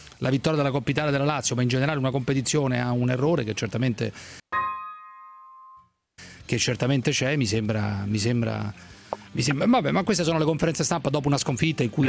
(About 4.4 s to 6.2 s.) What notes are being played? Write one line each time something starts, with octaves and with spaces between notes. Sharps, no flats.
C6 D#6 G#6 A#6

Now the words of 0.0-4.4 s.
la vittoria della Coppa Italia della Lazio, ma in generale una competizione a un errore che certamente,